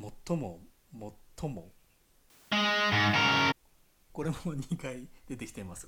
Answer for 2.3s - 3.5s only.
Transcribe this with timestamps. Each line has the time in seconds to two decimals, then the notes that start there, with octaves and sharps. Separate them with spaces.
2.52 G#3
2.92 G#2
3.14 C#3 A#4